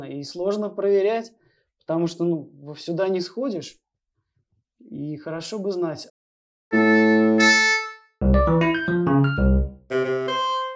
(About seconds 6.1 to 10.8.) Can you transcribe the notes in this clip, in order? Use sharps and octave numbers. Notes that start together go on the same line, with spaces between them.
A2 A4
A4
C2
D5
E3
E4
G6
F3
C#3
F6
C2
C3
C3
C5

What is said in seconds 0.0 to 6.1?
И сложно проверять, потому что ну, сюда не сходишь. И хорошо бы знать.